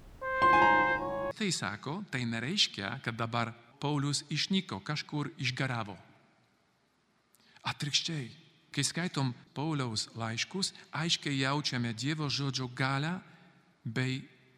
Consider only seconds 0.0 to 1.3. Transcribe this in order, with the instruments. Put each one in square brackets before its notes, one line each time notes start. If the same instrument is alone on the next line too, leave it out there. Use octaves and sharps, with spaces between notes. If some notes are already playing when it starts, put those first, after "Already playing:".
[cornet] C5
[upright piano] C6
G#5
A#5
[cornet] C#5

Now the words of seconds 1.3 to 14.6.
tai sako, tai nereiškia, kad dabar Paulius išnyko, kažkur išgaravo. Atvirkščiai, kai skaitom Pauliaus laiškus, aiškiai jaučiame Dievo žodžio galę bei